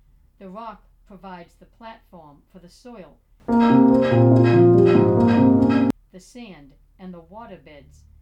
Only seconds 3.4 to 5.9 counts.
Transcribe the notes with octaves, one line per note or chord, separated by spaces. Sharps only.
A#3
C3
C4
A#2
F4
F3
G3
G#2
A#3
C3
C#4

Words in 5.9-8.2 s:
the sand, and the water beds,